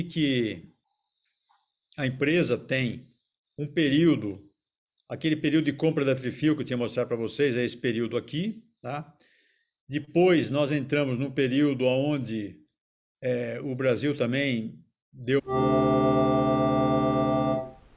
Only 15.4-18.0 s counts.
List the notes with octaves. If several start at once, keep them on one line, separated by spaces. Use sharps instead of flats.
D2 C3 G4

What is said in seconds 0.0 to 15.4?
que a empresa tem um período, aquele período de compra da Trifil que eu tinha mostrado para vocês, é esse período aqui, tá? Depois, nós entramos num período onde é, o Brasil também deu